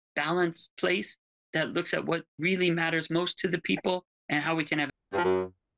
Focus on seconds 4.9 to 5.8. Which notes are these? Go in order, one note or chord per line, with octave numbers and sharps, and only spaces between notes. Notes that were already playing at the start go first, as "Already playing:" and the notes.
G2
F3
F#2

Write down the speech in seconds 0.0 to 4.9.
balanced place that looks at what really matters most to the people and how we can have